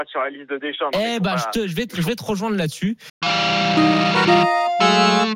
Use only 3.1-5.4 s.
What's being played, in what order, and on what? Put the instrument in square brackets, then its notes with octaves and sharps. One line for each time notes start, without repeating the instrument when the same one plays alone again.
[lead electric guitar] E3 G3 [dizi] F5
[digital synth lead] D#4 [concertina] D#5
[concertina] F#4 A#4 B4 [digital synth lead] C#7
[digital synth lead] F4 [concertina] D#5 A#5 [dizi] F5
[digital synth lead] F#3 [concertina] G#3 E6 [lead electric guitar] A3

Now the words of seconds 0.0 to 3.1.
sur la liste de Deschamps. Eh bah, je, te, je vais te, je vais te rejoindre là-dessus.